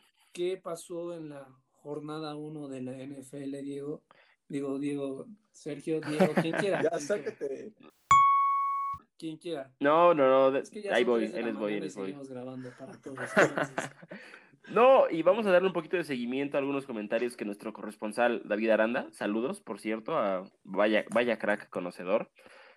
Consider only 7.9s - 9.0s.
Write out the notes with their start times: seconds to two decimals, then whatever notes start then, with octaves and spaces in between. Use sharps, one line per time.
8.11 C#6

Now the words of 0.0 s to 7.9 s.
¿Qué pasó en la jornada 1 de la NFL, Diego? Digo, Diego, Sergio, Diego, quien quiera. ya, sácate.